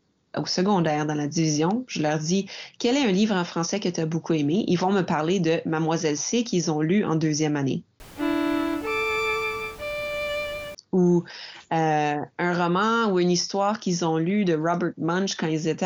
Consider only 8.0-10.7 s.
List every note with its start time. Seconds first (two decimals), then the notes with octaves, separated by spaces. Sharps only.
8.17 D4 E4
8.83 A4 D6
9.79 D5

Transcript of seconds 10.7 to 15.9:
ou euh, un roman ou une histoire qu'ils ont lu de Robert Munch quand ils étaient